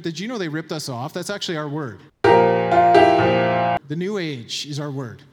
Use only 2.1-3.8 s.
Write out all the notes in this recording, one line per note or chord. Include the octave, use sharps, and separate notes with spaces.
A#2 F3 G4 A#4
F4
E4 G4
A#2 F3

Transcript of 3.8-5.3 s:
The new age is our word.